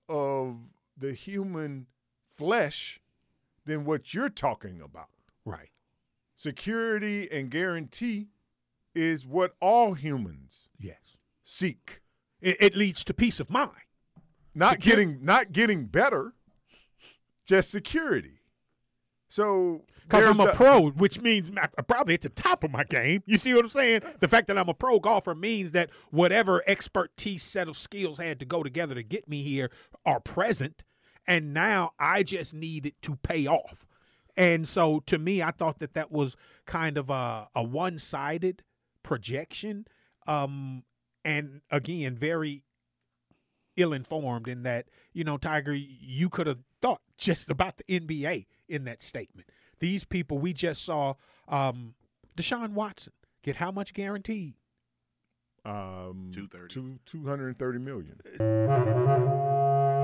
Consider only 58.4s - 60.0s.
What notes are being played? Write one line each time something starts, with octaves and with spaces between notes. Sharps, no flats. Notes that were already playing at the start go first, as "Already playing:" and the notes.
Already playing: A2
C#3
B2
A2
B2
C#3
B2
C#3